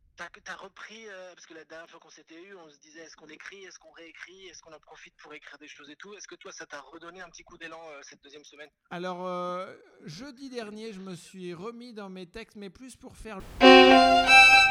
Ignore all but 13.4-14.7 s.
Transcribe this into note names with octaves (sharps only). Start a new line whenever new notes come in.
C4 F#4
F5
G5 E6